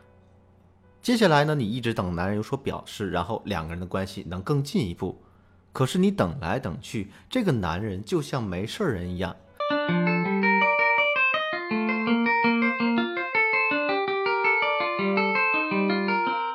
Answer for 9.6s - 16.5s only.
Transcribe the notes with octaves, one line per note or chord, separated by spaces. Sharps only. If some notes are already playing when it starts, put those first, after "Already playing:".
Already playing: D5
D4
F3
A4
G3
A#4
D5
A#4
D5
C5
D#5
F4
A3
C5
A#3
A#4
A#3
C5
A#3
F4
C5
A4
C5
D4
G4
G4
A#4
A4
D5
F4
G3
A4
C5
D#4
G3
F4
A#4
C4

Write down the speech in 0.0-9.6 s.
接下来呢，你一直等男人有所表示，然后两个人的关系能更进一步。可是你等来等去，这个男人就像没事人一样，